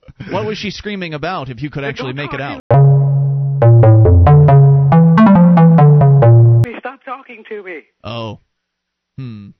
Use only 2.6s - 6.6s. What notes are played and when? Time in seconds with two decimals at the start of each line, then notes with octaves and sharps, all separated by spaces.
2.71 A#2
2.74 C#3
3.62 A#2
3.83 A2
4.05 F2
4.27 D3
4.48 C#3
4.92 E3
5.18 A3
5.26 G3
5.35 F3
5.57 E3
5.78 D3
6.01 C#3
6.22 A#2